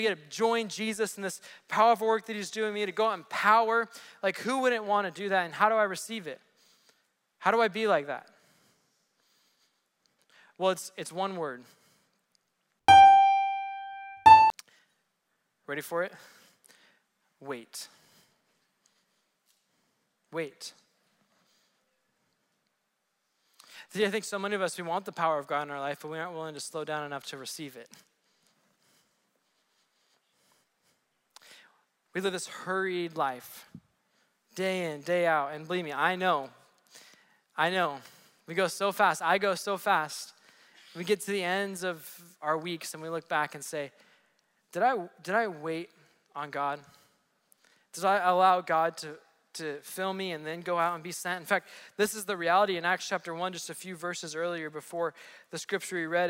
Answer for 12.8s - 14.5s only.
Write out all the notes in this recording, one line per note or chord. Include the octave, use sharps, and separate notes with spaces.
G5
A5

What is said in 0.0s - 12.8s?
we got to join Jesus in this powerful work that he's doing. Got to go out in power. Like who wouldn't want to do that and how do I receive it? How do I be like that? Well, it's it's one word.